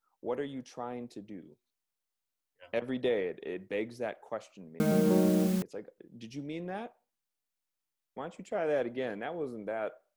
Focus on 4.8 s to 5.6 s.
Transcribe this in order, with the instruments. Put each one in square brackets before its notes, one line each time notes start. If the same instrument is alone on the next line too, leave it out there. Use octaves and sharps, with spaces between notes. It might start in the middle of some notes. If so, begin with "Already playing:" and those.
Already playing: [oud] D#3 [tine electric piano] G#3 A3
[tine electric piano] F#3
F#3